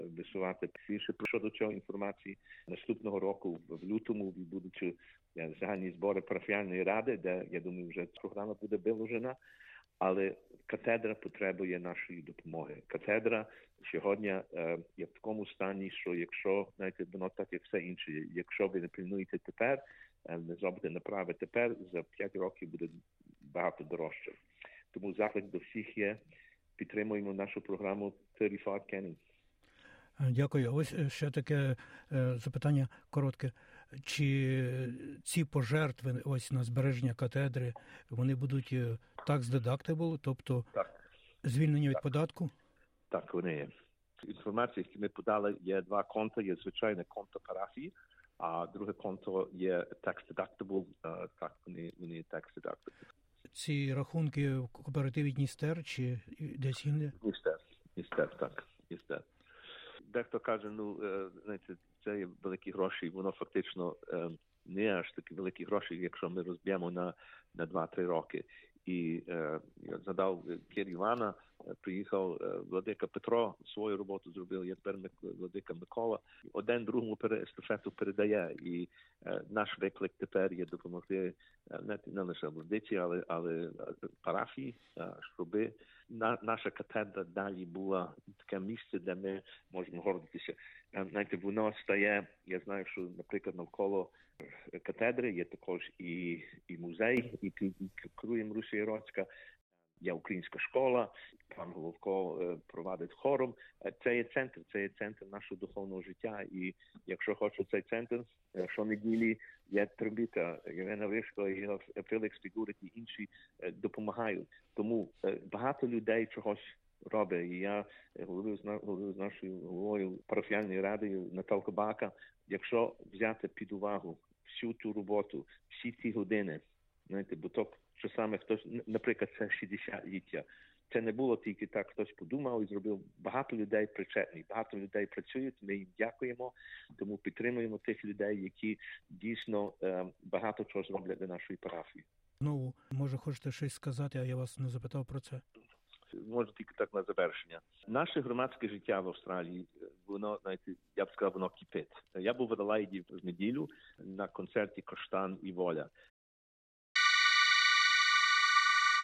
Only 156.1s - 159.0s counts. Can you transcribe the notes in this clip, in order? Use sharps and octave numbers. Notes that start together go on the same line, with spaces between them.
D6 F#6 A#6 B6 C#7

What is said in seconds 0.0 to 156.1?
висувати більше щодо цього інформації. Наступного року в лютому відбудуть загальні збори парафіальної ради, де я думаю, вже програма буде виложена. Але катедра потребує нашої допомоги. Катедра сьогодні е, є в такому стані, що якщо знаєте, воно так як все інше, якщо ви не пильнуєте тепер, е, не зробите направи тепер, за 5 років буде багато дорожче. Тому заклик до всіх є. Підтримуємо нашу програму 35 Kenning. Дякую. Ось ще таке запитання коротке. Чи ці пожертви ось на збереження катедри вони будуть так з deductible, тобто так. звільнені від так. податку? Так, вони є. Інформація, яку ми подали, є два конта. Є звичайне конто парафії, а друге конто є tax deductible. Так, вони, вони tax deductible. Ці рахунки в кооперативі Дністер чи десь інде? Дністер, Дністер, так, Дністер. Дехто каже, ну знаєте, це є великі гроші. Воно фактично не аж такі великі гроші, якщо ми розб'ємо на на 2-3 роки. І е, я задав Кір Івана, приїхав владика Петро, свою роботу зробив. Я тепер владика Микола. Один другому естафету передає, і наш виклик тепер є допомогти не, лише владиці, але але парафії, щоби на, наша катедра далі була таке місце, де ми можемо гордитися. Знаєте, воно стає. Я знаю, що, наприклад, навколо катедри є також і і музей, і керує Руся Яроцька. Є українська школа, пан Головко провадить хором. Це є центр, це є центр нашого духовного життя. І якщо хоче цей центр, щонеділі є трембіта, Євгена Вишко, і Фелікс Фігурик і інші допомагають. Тому багато людей чогось робить. І я говорив з говорив з нашою головою парафіальної ради Наталка Бака. Якщо взяти під увагу всю ту роботу, всі ці години, знаєте, бо то часами хтось, наприклад, це 60-ліття. Це не було тільки так, хтось подумав і зробив. Багато людей причетні, багато людей працюють. Ми їм дякуємо, тому підтримуємо тих людей, які дійсно е, багато чого зроблять для нашої парафії. Ну може, хочете щось сказати, а я вас не запитав про це. Може тільки так на завершення. Наше громадське життя в Австралії, воно знаєте, я б сказав, воно кипить. Я був в Аделаїді в неділю на концерті Коштан і Воля.